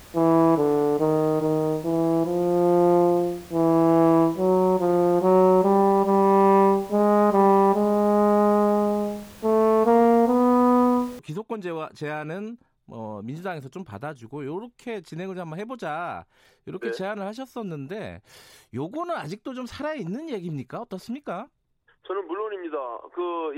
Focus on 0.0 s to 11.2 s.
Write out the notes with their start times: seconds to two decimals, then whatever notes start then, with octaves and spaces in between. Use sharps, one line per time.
0.15 E3
0.57 D3
1.00 D#3
1.41 D#3
1.85 E3
2.26 F3
3.53 E3
4.38 F#3
4.80 F3
5.21 F#3
5.64 G3
6.06 G3
6.91 G#3
7.32 G3
7.75 G#3
9.44 A3
9.86 A#3
10.28 B3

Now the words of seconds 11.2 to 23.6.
기소권 제와, 제안은 어, 민주당에서 좀 받아주고 요렇게 진행을 한번 해보자 이렇게 네. 제안을 하셨었는데 요거는 아직도 좀 살아 있는 얘기입니까 어떻습니까? 저는 물론입니다. 그